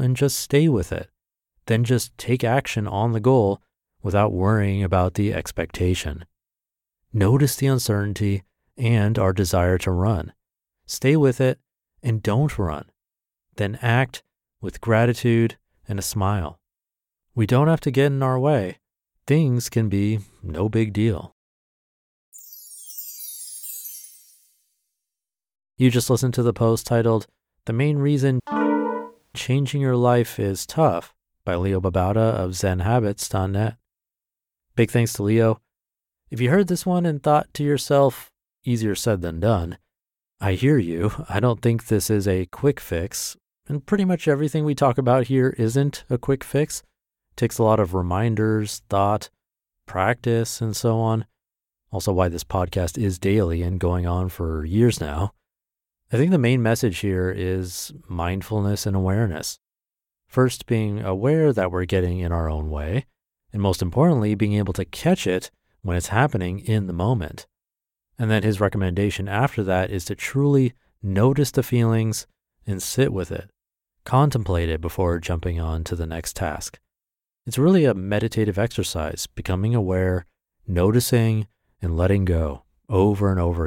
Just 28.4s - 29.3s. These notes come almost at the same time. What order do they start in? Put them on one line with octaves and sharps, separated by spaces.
D4 A3 B4 A#4